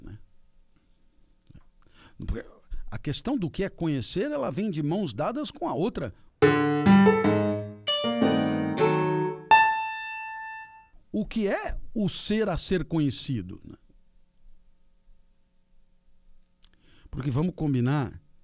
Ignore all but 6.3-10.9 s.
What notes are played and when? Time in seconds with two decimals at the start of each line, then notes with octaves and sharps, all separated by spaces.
6.42 D3
6.86 G3
7.06 A4
7.24 G#2
7.88 D5
8.04 A#3
8.21 G2 D#3 A3 B3 C4 D#4
8.78 D#3 F#3 A4
9.51 A5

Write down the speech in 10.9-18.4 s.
O que é o ser a ser conhecido? Né? Porque vamos combinar,